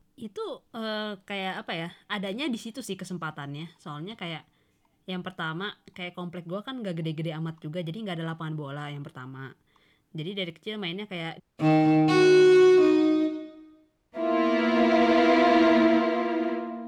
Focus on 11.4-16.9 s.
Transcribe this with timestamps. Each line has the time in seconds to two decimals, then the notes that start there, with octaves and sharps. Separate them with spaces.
11.61 D#3
12.08 F#4
12.81 D#4
14.16 A#3 B3 E4 F4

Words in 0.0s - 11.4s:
itu eh, kayak apa ya adanya di situ sih kesempatannya soalnya kayak yang pertama kayak komplek gua kan gak gede-gede amat juga jadi nggak ada lapangan bola yang pertama jadi dari kecil mainnya kayak